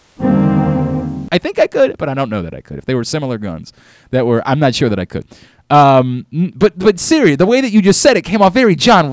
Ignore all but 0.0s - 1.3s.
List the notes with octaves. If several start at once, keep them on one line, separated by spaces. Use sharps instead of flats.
E2 D3 D#3 G3 A#3 C4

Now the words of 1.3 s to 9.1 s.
I think I could, but I don't know that I could. If they were similar guns that were, I'm not sure that I could. Um, but but Siri, the way that you just said it came off very John